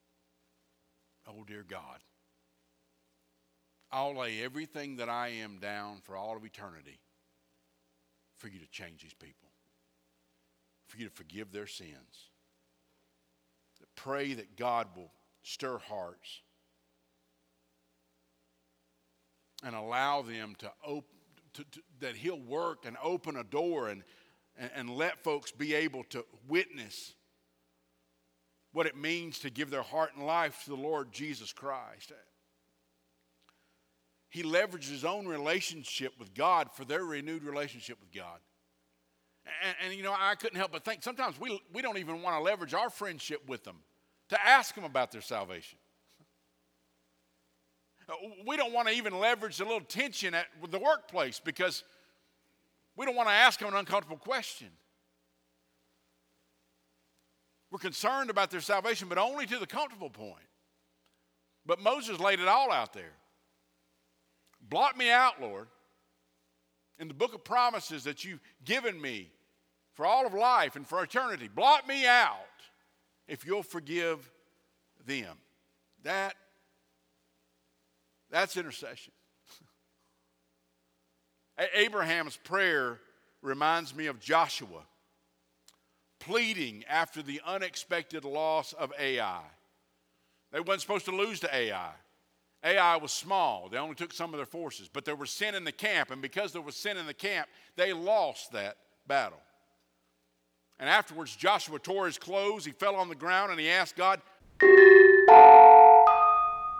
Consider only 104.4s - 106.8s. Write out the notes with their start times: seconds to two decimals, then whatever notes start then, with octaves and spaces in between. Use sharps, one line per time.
104.60 F#4 G4 A#6
104.78 A6
105.28 A4 F5 F#5 A5 A#5
106.07 D#6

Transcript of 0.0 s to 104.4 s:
Oh, dear God, I'll lay everything that I am down for all of eternity for you to change these people, for you to forgive their sins. Pray that God will stir hearts and allow them to open, to, to, that He'll work and open a door and, and, and let folks be able to witness what it means to give their heart and life to the Lord Jesus Christ. He leveraged his own relationship with God for their renewed relationship with God. And, and, you know, I couldn't help but think sometimes we, we don't even want to leverage our friendship with them to ask them about their salvation. We don't want to even leverage the little tension at the workplace because we don't want to ask them an uncomfortable question. We're concerned about their salvation, but only to the comfortable point. But Moses laid it all out there. Blot me out, Lord, in the book of promises that you've given me for all of life and for eternity. Blot me out if you'll forgive them. That that's intercession. Abraham's prayer reminds me of Joshua pleading after the unexpected loss of Ai. They weren't supposed to lose to Ai. Ai was small. They only took some of their forces, but there was sin in the camp, and because there was sin in the camp, they lost that battle. And afterwards, Joshua tore his clothes, he fell on the ground, and he asked God,